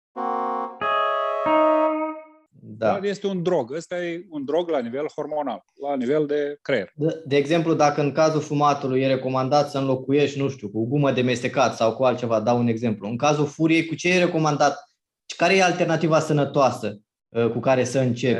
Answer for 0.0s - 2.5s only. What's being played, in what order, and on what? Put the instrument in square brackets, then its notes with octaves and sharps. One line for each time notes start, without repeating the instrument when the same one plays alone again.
[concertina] A#3 C4 F#4
[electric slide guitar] G#4 [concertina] C#5 D#5 E5
[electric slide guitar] D#4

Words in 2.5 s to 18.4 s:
Da. Este un drog. Ăsta e un drog la nivel hormonal, la nivel de creier. De, de exemplu, dacă în cazul fumatului e recomandat să înlocuiești, nu știu, cu gumă de mestecat sau cu altceva, dau un exemplu. În cazul furiei, cu ce e recomandat? Care e alternativa sănătoasă uh, cu care să începi?